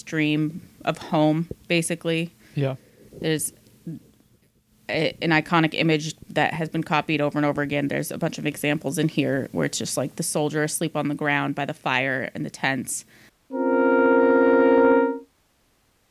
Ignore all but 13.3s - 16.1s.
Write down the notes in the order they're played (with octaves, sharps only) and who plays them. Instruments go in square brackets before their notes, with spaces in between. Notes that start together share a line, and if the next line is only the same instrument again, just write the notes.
[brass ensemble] C4 C#4 F4 A#4